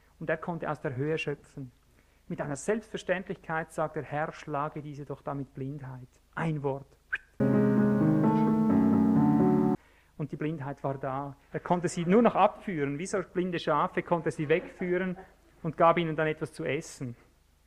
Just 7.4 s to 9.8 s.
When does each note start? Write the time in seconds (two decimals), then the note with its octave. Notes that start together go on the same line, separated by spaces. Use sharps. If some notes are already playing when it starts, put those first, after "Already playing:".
Already playing: C3 G#3 C#4
7.54 G#3
7.77 G#3
8.01 D#3
8.23 A3
8.47 A3
8.70 F#2
8.93 F#2
9.16 D3
9.40 F#3